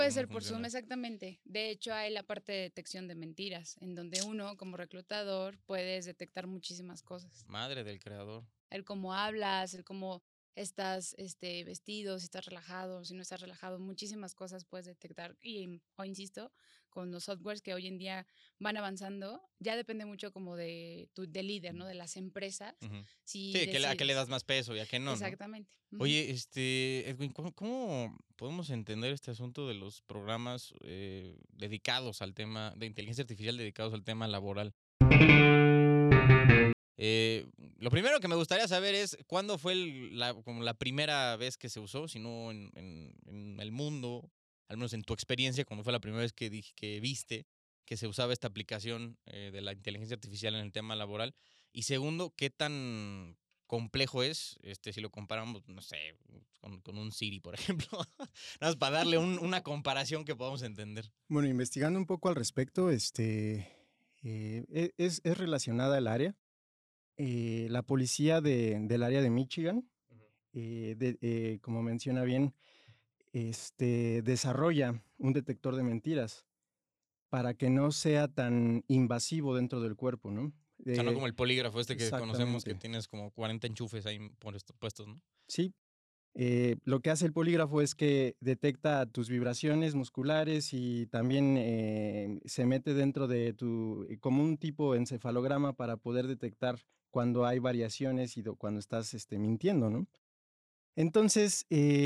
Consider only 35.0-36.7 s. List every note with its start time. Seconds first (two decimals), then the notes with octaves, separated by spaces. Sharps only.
35.01 C3
35.11 D3
35.20 D#3
35.29 D3
36.11 C3
36.29 C3
36.49 A#2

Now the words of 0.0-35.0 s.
Puede ser por Zoom, exactamente. De hecho, hay la parte de detección de mentiras, en donde uno, como reclutador, puedes detectar muchísimas cosas. Madre del creador. El cómo hablas, el cómo estás este, vestido, si estás relajado, si no estás relajado, muchísimas cosas puedes detectar. Y, o insisto, con los softwares que hoy en día van avanzando, ya depende mucho como de tu de líder, ¿no? De las empresas. sí, que a qué le das más peso y a qué no. Exactamente. Oye, este, Edwin, ¿cómo, podemos entender este asunto de los programas eh, dedicados al tema de inteligencia artificial, dedicados al tema laboral?